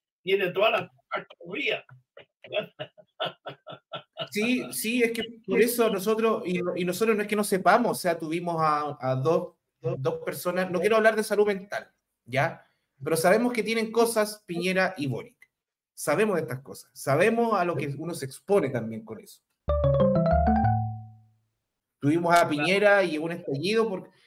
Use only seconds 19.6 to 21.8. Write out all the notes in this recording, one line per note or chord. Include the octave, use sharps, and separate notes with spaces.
D2 D5
C#3 C#5
C#5
G3 C5
E3 E5
E5
D2 F5
A3 F#5
G5
A2 F#5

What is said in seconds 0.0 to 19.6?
tiene todas las categorías. Sí, sí, es que por eso nosotros, y, nosotros no es que no sepamos, o sea, tuvimos a, dos, dos, personas, no quiero hablar de salud mental, ¿ya? Pero sabemos que tienen cosas Piñera y Boric. Sabemos de estas cosas, sabemos a lo que uno se expone también con eso.